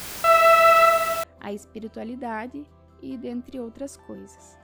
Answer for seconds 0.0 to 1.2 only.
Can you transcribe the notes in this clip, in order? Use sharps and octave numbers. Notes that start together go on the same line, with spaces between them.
E5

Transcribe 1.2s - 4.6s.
a espiritualidade e dentre outras coisas.